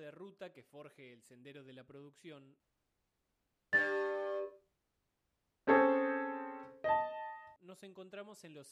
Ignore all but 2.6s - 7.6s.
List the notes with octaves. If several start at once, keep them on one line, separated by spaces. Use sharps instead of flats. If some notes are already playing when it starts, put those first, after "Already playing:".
G2 A6
C4 C#4 G#4 A4 C5 C#5
D#5 A5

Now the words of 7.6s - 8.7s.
nos encontramos en los